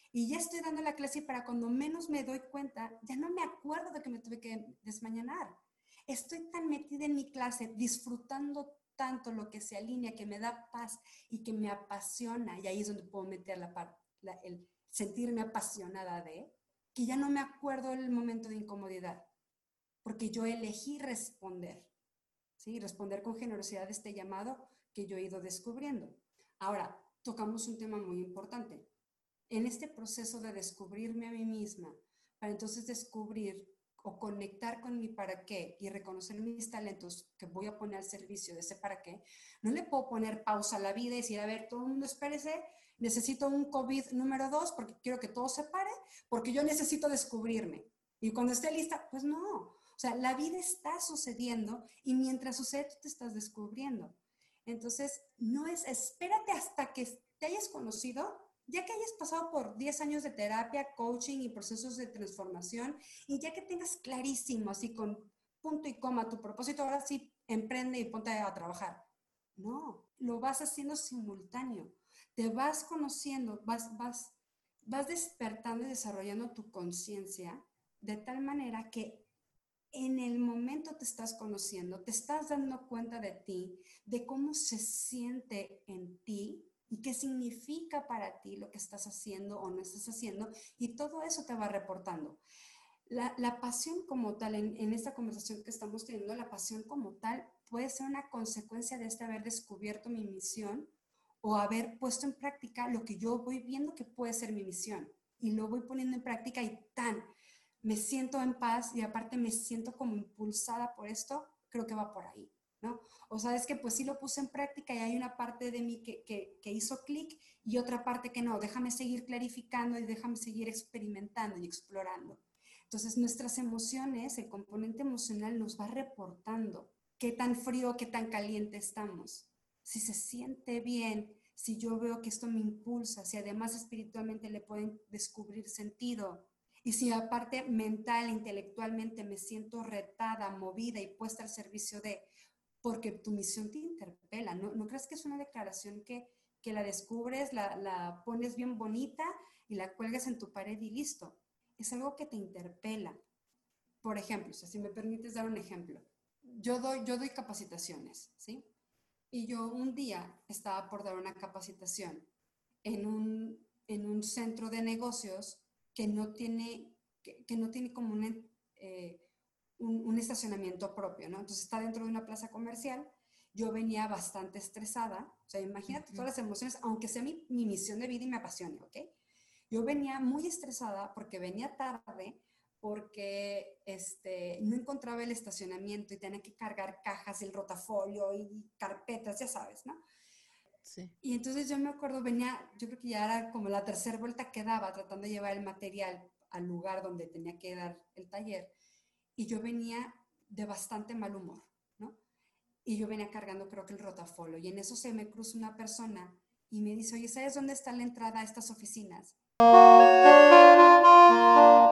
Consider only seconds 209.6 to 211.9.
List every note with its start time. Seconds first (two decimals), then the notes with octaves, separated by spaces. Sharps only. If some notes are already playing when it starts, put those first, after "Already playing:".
Already playing: A#3
209.73 F#4
209.99 C#5
210.25 D4
210.51 F4
210.78 F4
211.03 F4
211.29 A#3
211.55 D4